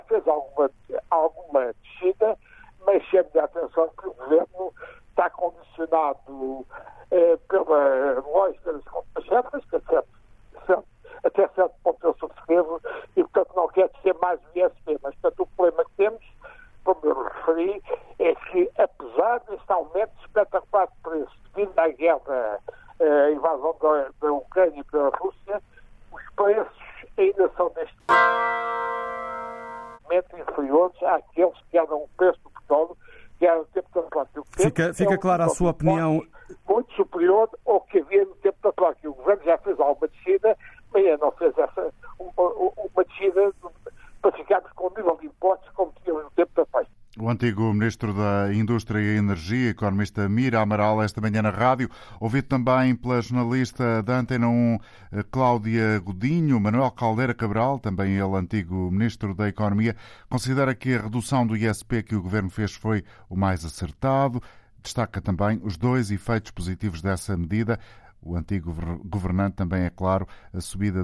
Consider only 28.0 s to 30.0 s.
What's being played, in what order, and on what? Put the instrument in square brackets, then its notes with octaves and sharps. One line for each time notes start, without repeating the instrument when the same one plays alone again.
[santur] A#3 C5 E5 F5